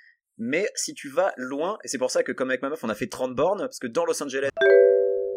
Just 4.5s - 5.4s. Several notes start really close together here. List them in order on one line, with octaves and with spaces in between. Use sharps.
E5 G4 C#5 B4